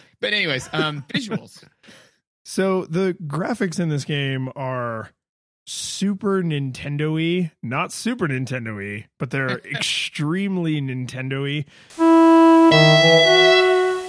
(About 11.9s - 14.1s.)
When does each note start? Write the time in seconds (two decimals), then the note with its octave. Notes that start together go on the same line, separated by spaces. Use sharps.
12.00 E4
12.72 D#3 E5
13.01 E3
13.25 F#4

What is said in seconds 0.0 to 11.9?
But anyways, um visuals. So the graphics in this game are super Nintendo-y, not Super Nintendo-y, but they're extremely Nintendo-y.